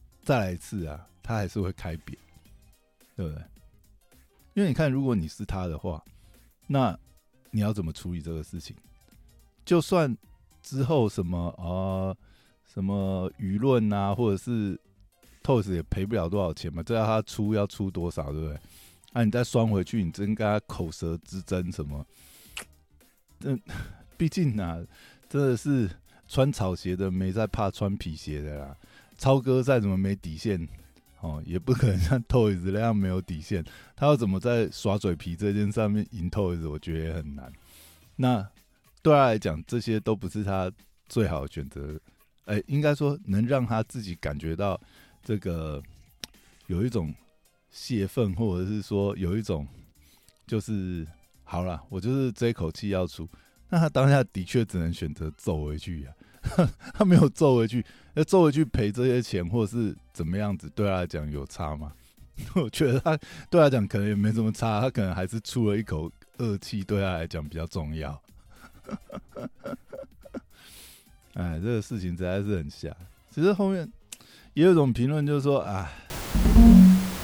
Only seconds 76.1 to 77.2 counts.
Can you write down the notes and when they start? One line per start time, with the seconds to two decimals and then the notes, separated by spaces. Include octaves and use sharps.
76.35 C4
76.45 C4
76.56 A#3
76.66 F#3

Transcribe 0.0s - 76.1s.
再来一次啊，他还是会开扁，对不对？因为你看，如果你是他的话，那你要怎么处理这个事情？就算之后什么啊，什么舆论啊，或者是 TOS 也赔不了多少钱嘛，这要他出要出多少，对不对？那你再拴回去，你真跟他口舌之争什么？这毕竟啊，真的是穿草鞋的没在怕穿皮鞋的啦。超哥再怎么没底线 哦，也不可能像 TOS 那样没有底线。他要怎么在耍嘴皮这件上面赢 TOS，我觉得也很难。那对他来讲，这些都不是他最好的选择。哎，应该说能让他自己感觉到这个有一种。泄愤，或者是说有一种，就是好了，我就是这一口气要出。那他当下的确只能选择揍回去呀，他没有揍回去，要揍回去赔这些钱，或者是怎么样子，对他来讲有差吗？我觉得他对他讲可能也没什么差，他可能还是出了一口恶气，对他来讲比较重要。哎，这个事情实在是很瞎。其实后面也有一种评论，就是说啊，